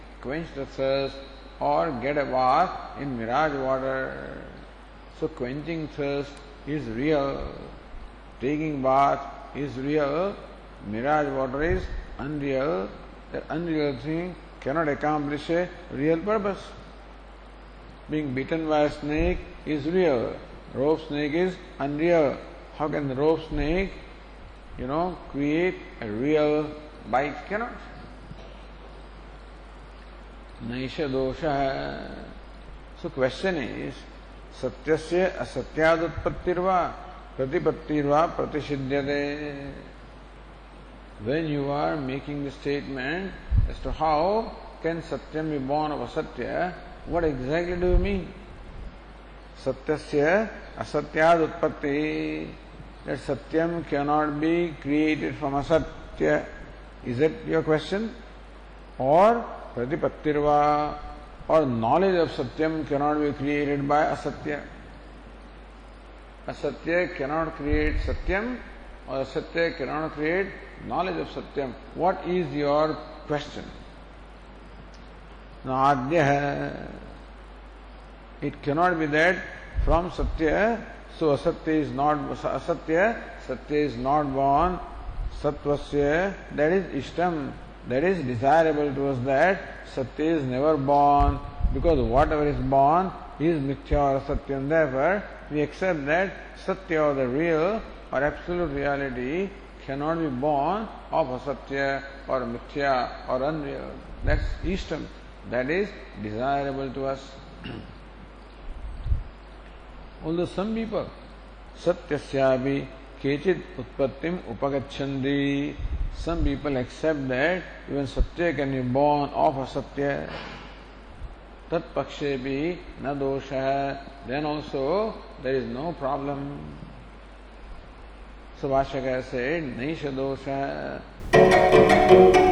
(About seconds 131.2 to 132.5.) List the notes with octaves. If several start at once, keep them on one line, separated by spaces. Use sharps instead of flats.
B1 G2 D3 A3 C#4 A#5
C#5 D#5 F5 F#5 A#5
D2 A2 G3
D#5 F5 F#5 A5 C#6
A#2 F#3
D4 G#4 F#5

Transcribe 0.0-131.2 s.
quench the thirst, or get a bath in mirage water. So quenching thirst is real. Taking bath is real. Mirage water is unreal. That unreal thing cannot accomplish a real purpose. Being bitten by a snake is real. Rope snake is unreal. How can the rope snake, you know, create a real bite? Cannot. Naisha dosha. So question सत्य से असत्याद प्रतिपत्तिर्वा प्रतिषिध्य when you are making the statement as to how can Satyam be born of असत्य what exactly do me सत्य से असत्याद उत्पत्ति सत्यम can be created from असत्य is it your question or प्रतिपत्तिर्वा और नॉलेज ऑफ़ सत्यम कैनॉट बी क्रिएटेड बाय असत्य असत्य कैनॉट क्रिएट सत्यम और असत्य कैनॉट क्रिएट नॉलेज ऑफ़ सत्यम व्हाट इज़ योर क्वेश्चन आद्य it cannot be that from सत्य सो असत्य इज़ नॉट असत्य सत्य इज़ नॉट बॉर्न सत्व दैट इज़ इष्टम that is desirable to us that Satya is never born, because whatever is born is Mithya or Satyam. Therefore, we accept that Satya or the real or absolute reality cannot be born of Asatya or Mithya or unreal. That's Ishtam. That is desirable to us. Although some people, Satyasyabi Kechit Utpattim Upagacchandi, some people accept that even Satya can be born of Asatya. Tat pakshe bhi na dosha, then also there is no problem. So Vashaka said, Naisha dosha,